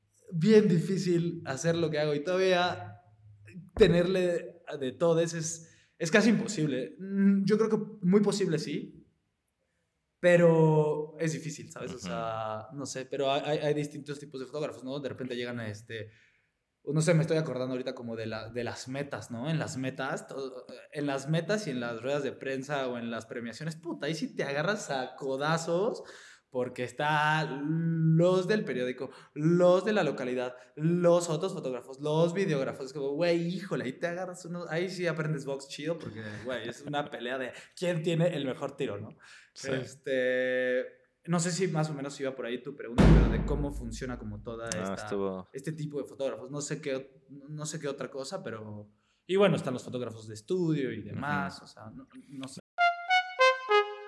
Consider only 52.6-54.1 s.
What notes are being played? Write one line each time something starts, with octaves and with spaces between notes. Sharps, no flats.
F5
F#5
C5
G#4